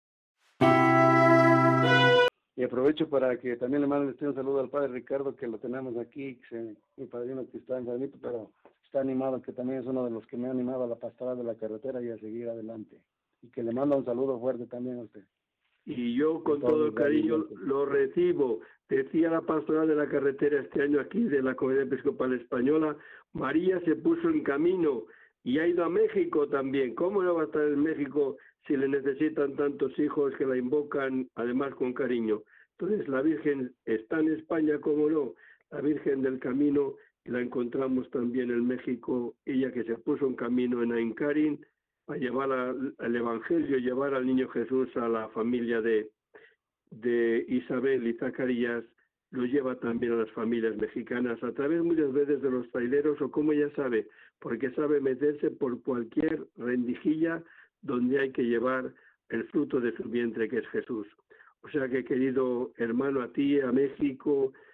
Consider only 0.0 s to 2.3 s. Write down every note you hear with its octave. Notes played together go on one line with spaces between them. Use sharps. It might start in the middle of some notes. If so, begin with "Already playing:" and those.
C3 E4 F#4 G4 E5
B4 F5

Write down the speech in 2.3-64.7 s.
Y aprovecho para que también le mande un saludo al padre Ricardo, que lo tenemos aquí, que mi padrino que está enfermito, pero está animado, que también es uno de los que me ha animado a la pastoral de la carretera y a seguir adelante. Y que le manda un saludo fuerte también a usted. Y yo con todo el cariño lo recibo. Decía la pastoral de la carretera este año aquí de la Comunidad Episcopal Española, María se puso en camino y ha ido a México también. ¿Cómo no va a estar en México si le necesitan tantos hijos que la invocan, además con cariño? Entonces la Virgen está en España, como no, la Virgen del Camino, la encontramos también en México, ella que se puso en camino en Aincarin a llevar al Evangelio, llevar al niño Jesús a la familia de, de Isabel y Zacarías, lo lleva también a las familias mexicanas a través muchas veces de los traileros o como ella sabe, porque sabe meterse por cualquier rendijilla donde hay que llevar el fruto de su vientre que es Jesús. O sea que querido hermano, a ti, a México